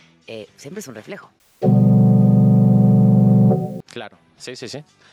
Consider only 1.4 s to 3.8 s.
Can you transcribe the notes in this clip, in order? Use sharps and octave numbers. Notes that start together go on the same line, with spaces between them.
B2 D3 F3 G3 B3